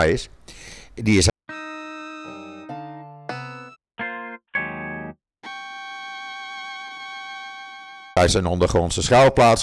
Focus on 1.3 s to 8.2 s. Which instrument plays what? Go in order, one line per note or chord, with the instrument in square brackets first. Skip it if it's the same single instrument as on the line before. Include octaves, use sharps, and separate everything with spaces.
[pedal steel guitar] D#4 [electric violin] D#6 E6
[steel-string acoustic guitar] F#2 G3
D3 F5 A5
[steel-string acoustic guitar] C3 [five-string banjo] B3 [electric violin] E6
[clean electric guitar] A#3 F4 C5
D#2 F#3 G#3 G4 C#5
[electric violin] G5 C#6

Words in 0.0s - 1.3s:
is, die is